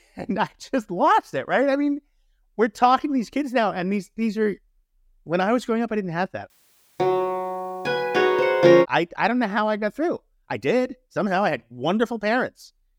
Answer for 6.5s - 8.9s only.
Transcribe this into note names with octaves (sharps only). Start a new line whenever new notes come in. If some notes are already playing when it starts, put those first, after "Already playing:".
F#3
B4 G#5
D#4 F#4 G#4 C#5
C5 F#5
F3 C#4 A#4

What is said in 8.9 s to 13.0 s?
I I don't know how I got through. I did. Somehow I had wonderful parents